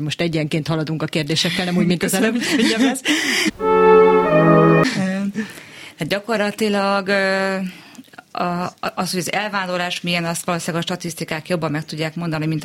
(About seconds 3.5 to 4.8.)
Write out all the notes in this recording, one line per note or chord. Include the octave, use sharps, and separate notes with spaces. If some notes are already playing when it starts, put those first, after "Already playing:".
F#3 C#4 A4
E3 G#3 C#4 D#5